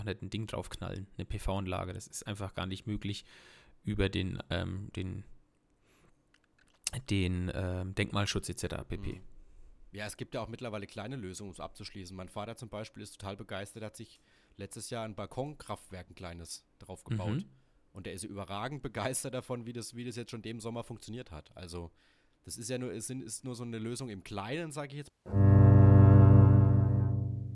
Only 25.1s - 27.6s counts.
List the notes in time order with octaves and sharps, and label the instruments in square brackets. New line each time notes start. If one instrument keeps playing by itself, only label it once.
[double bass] B1 G2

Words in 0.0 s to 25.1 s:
nicht ein Ding draufknallen, eine PV-Anlage. Das ist einfach gar nicht möglich über den, ähm, den, den ähm, Denkmalschutz etc. pp. Mhm. Ja, es gibt ja auch mittlerweile kleine Lösungen, um es abzuschließen. Mein Vater zum Beispiel ist total begeistert, hat sich letztes Jahr ein Balkonkraftwerk, ein kleines, drauf gebaut. Mhm. Und er ist überragend begeistert davon, wie das, wie das jetzt schon dem Sommer funktioniert hat. Also, das ist ja nur, ist, ist nur so eine Lösung im Kleinen, sage ich jetzt